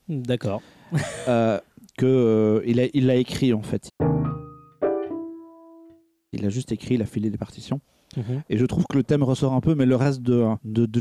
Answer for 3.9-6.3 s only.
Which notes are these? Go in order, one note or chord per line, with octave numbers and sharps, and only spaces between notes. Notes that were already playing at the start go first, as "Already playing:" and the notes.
D#2 C3 C4 D4 A#4 G#5
D#6
E4 G4 G#4 D5 F5 F#5
E4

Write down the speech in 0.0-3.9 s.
D'accord. Euh, que euh, il a, il l'a écrit en fait.